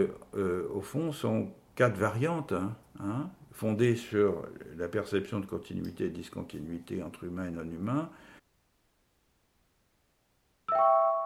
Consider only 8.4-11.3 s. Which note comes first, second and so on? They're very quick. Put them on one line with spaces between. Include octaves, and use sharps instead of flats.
E6 E5 G5 C#6